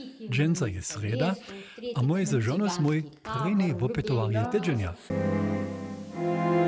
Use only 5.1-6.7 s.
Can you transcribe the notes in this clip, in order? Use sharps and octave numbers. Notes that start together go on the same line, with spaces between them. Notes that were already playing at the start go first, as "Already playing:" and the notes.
Already playing: G2 E3 G#3 C4
E3 G#3 C4 F4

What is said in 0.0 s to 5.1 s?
Dżęca je sreda, a moje ze żoną mój prejny wopytował je tydzienia.